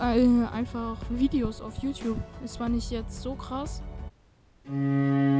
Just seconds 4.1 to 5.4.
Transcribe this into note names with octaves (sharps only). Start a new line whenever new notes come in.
C#3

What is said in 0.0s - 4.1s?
einfach Videos auf YouTube. Es war nicht jetzt so krass,